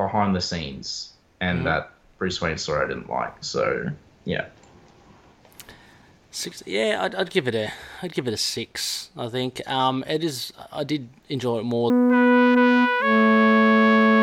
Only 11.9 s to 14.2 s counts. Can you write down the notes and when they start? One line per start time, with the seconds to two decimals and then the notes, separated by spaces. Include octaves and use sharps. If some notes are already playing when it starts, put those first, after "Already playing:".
Already playing: B3
12.12 B4
12.56 B4
13.02 A3 C#5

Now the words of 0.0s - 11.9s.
behind the scenes, and Mhm. that Bruce Wayne story I didn't like. So yeah, Six. Yeah, I'd, I'd give it a. I'd give it a six. I think. Um, it is. I did enjoy it more